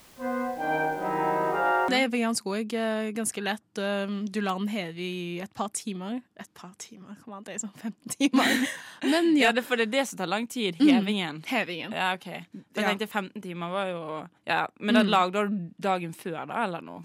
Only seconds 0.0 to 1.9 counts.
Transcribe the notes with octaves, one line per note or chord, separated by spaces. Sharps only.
B3 C5
F#2 D#3 D4 G5
D#3 F#3 G3 C4 D#4 E4
F#4 G#4 C5 D5 F5 A#5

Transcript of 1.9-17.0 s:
det er vegansk òg. ganske lett. Uh, du lar den heve i et par timer. Et par timer, kom an, det er sånn 15 timer. Men Ja, ja, det, for det er det som tar lang tid. Hevingen. hevingen. Ja, ok. For jeg tenkte 15 timer var jo ja. Men da lagde du dagen før, da, eller noe?